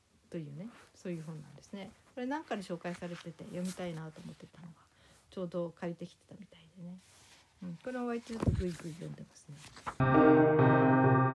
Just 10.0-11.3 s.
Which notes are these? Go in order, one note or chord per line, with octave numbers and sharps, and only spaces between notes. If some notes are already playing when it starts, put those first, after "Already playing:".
Already playing: C3
D#3
D#3
C3
C3
C3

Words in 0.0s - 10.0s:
というねそういう本なんですね。これ何かで紹介されてて読みたいなと思ってたのがちょうど借りてきてたみたいでね、うん、これは割とちょっとグイグイ読んでますね。